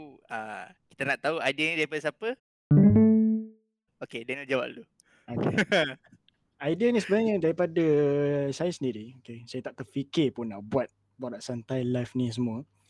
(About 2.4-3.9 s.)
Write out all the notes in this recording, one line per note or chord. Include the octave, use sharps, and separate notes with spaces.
D3
G3
G#3
G#2
A3